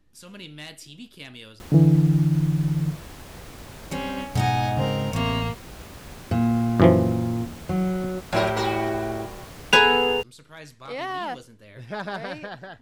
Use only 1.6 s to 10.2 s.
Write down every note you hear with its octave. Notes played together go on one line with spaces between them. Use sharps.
D3 E3
G3 C4 C#4
G#2 B2 D#4 D#5 F#5 G#5
C#3 G#3 C4 A#4
A1 C3 A#3 C#5
A#2
F#2 E3 F3
F#3
A2 F3 E4 G4 A#4
G3 F#4 A#4
B3 G#4 A4 B4 G#5 A#5 F7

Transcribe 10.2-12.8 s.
I'm surprised Bobby Yeah. Lee wasn't there. Right?